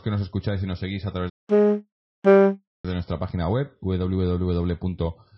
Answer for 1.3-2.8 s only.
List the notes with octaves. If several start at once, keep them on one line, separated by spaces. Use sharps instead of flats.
G#3
G3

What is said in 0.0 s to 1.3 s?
que nos escucháis y nos seguís a través